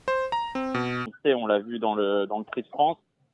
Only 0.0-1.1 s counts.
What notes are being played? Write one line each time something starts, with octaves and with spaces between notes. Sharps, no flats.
C5
A#5
C4
B2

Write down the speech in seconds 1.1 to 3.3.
le sait, on l'a vu dans le dans le Prix de France.